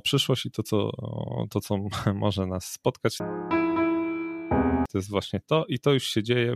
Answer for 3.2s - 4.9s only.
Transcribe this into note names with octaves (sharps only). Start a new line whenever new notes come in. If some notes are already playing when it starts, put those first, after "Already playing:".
Already playing: G#2 F3 G#3
E4
E4
E2 C3 E3 G#3